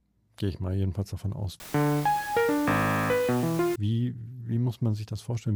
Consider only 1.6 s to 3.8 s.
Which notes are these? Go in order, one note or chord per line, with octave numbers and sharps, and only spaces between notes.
D3
G#5
A#4
D4
G#1
B4
B2
E3
F4